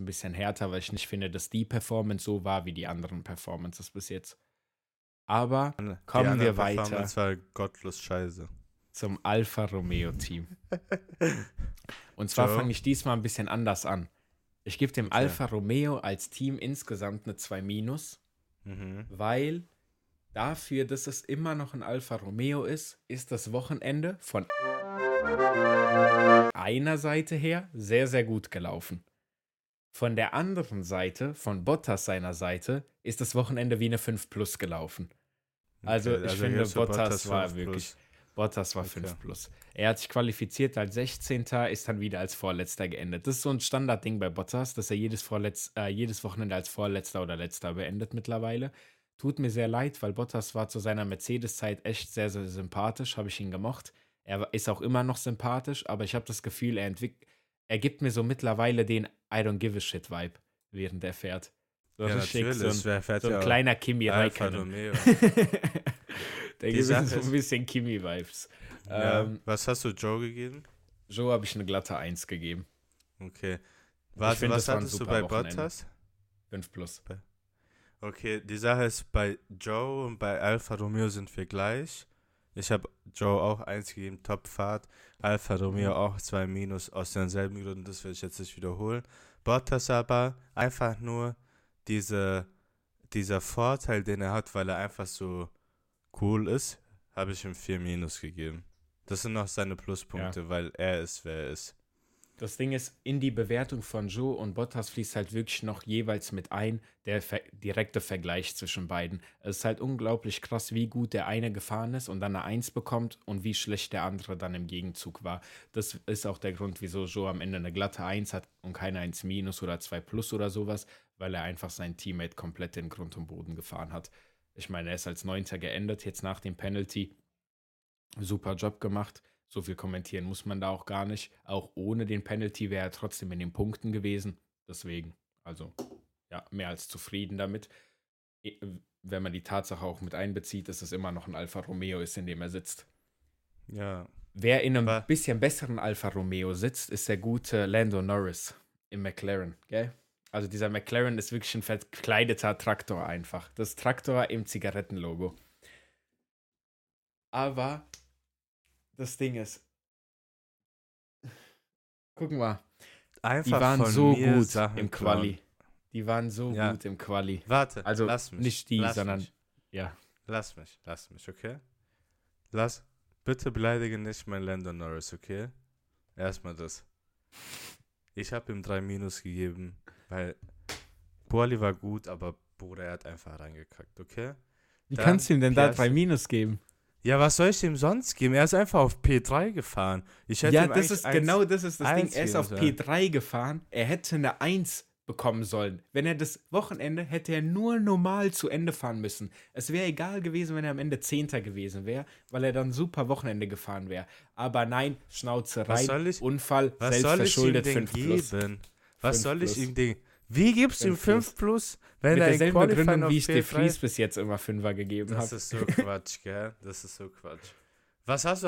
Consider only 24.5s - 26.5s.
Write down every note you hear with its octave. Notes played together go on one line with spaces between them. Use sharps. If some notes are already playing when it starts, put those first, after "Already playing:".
Already playing: D5
C3
G3
C3 C5
C5
D2
A#4
C3 G4
A#2 C5
D5
A#3 C5
A#2 D5
C5
A#2 D5
C5
A#3 D5